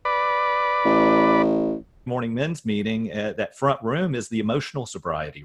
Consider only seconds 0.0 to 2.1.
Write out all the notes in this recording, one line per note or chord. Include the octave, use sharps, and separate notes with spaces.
B4 D5
A1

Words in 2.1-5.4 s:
morning men's meeting. Uh, that front room is the emotional sobriety